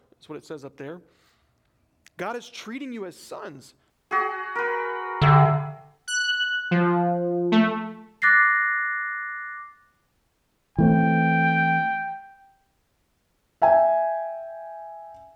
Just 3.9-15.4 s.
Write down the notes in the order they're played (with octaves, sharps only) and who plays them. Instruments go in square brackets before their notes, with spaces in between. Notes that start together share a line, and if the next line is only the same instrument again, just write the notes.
[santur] F#4 G#4
A#4 B4
[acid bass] D3 [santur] G4 G#4 E5
[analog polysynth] F#6
F3
A3
[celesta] D6 F#6 A6 A#6 C7
[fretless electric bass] E3 A3 C4 [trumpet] G5
[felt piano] E5 G5 G#5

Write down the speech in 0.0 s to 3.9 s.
That's what it says up there. God is treating you as sons.